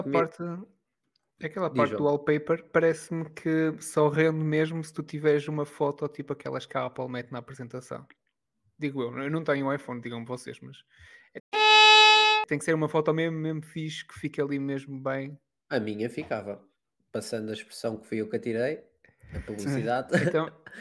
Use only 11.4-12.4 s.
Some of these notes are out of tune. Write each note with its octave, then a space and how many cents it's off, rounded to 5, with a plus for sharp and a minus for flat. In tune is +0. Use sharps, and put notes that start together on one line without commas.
A4 -40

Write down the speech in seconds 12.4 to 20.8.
tem que ser uma foto mesmo, mesmo fixe que fique ali mesmo bem. A minha ficava. Passando a expressão que fui eu que a tirei, a publicidade. Então,